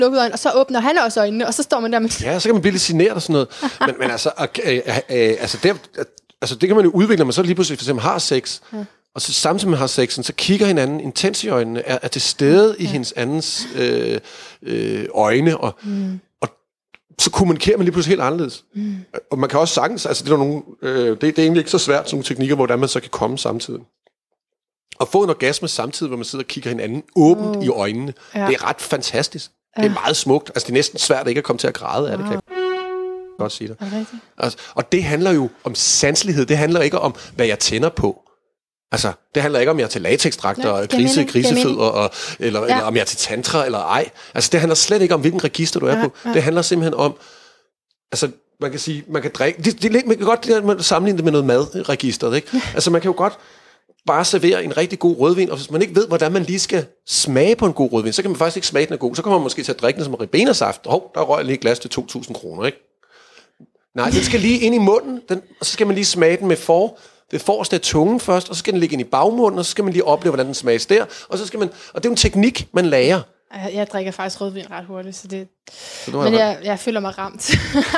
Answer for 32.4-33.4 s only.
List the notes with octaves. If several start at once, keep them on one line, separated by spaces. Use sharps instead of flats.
F#4